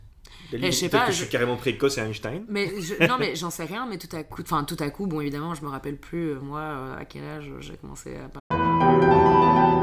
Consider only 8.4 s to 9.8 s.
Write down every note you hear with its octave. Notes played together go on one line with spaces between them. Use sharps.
E2 B4
C3 F#3 B3 G5
G5
E2 A5
B5
C3 F#3 B3 A5
G5